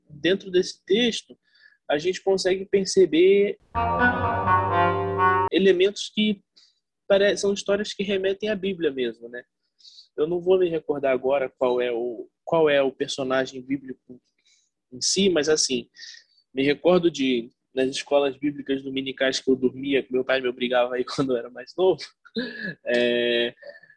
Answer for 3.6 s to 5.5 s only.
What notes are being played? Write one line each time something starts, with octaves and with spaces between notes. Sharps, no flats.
F2 A#3
F#2 B3
G2 A#3
G2 F#3
F3
F#3